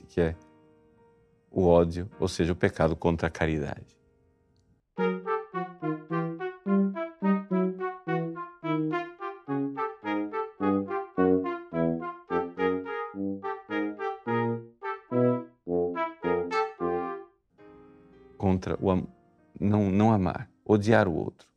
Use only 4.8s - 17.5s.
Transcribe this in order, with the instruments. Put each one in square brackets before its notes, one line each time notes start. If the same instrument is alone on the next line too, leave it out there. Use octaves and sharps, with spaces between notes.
[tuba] F#3 [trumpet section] G#4 A#4
[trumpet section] G4 A4
[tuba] F3 [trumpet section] F#4
[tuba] D#3 [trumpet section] F4
[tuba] E3 [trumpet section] F4 G4
[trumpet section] F#4
[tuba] G3 [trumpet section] F4
[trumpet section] E4
[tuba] G3 [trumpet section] D#4
[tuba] F#3 [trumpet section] E4
[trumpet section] F#4
[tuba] E3 [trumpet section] F#4
[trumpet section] F4
[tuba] D#3 [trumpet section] E4
[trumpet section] F4
F4 G4
[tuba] C#3 [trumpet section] F#4 G#4
[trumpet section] G4 A4
[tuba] G#2 [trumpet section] G#4 A#4
[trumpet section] G4 A4
[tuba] G2 [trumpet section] F#4 G#4
[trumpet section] F4 G4
[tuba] F#2 [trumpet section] F#4
[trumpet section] F4
[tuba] E2 [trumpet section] E4
[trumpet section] F4
[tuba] F2 [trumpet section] G4 A4
[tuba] F#2 [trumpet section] G#4 A#4
[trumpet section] G#4 A#4
[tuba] G2
[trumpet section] G4 A4
[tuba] G#2 [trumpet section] G#4 A#4
[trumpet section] G4 A4
[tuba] A#2 [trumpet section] G#4 A#4
[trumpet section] G4 A4
[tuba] B2 [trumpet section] E4
[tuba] F2
[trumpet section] E4
[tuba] F2 [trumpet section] G#4 A#4
[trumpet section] G4 A4
[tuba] F2 [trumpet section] F4 G4